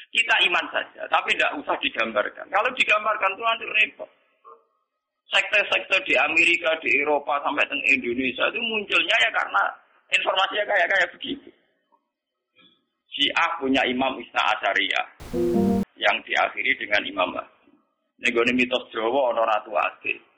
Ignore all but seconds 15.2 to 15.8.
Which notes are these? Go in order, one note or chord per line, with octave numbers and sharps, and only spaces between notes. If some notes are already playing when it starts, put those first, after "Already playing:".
F3 B3
G2 A#3
A#3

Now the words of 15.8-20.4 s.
yang diakhiri dengan Imam Mahdi. Ini mitos Jawa, ono Ratu Ade.